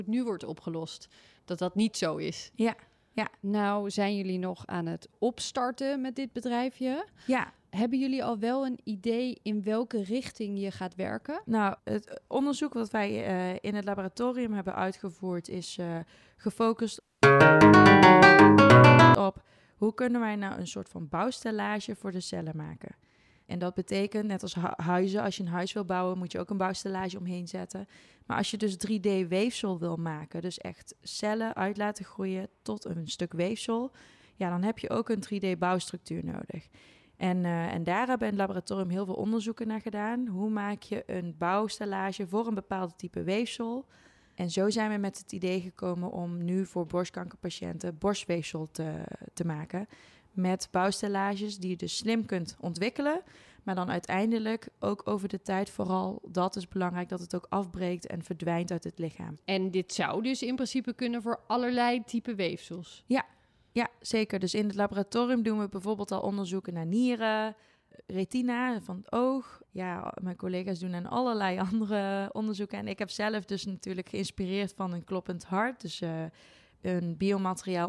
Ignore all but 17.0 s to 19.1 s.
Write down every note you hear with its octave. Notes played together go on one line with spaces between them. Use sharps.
C#3
D#3
G#2
F#4
G3
F#3
G4
G#2
C#4
B2
D4
E4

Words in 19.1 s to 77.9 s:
op hoe kunnen wij nou een soort van bouwstellage voor de cellen maken. En dat betekent, net als hu- huizen, als je een huis wil bouwen, moet je ook een bouwstellage omheen zetten. Maar als je dus 3D-weefsel wil maken, dus echt cellen uit laten groeien tot een stuk weefsel, ja, dan heb je ook een 3D-bouwstructuur nodig. En, eh, en daar hebben we in het laboratorium heel veel onderzoeken naar gedaan. Hoe maak je een bouwstellage voor een bepaald type weefsel? En zo zijn we met het idee gekomen om nu voor borstkankerpatiënten borstweefsel te, te maken. Met bouwstellages die je dus slim kunt ontwikkelen. Maar dan uiteindelijk ook over de tijd vooral, dat is belangrijk, dat het ook afbreekt en verdwijnt uit het lichaam. En dit zou dus in principe kunnen voor allerlei type weefsels. Ja, zeker. Dus in het laboratorium doen we bijvoorbeeld al onderzoeken naar nieren, retina van het oog. Ja, mijn collega's doen aan allerlei andere onderzoeken. En ik heb zelf dus natuurlijk geïnspireerd van een kloppend hart. Dus eh, een biomateriaal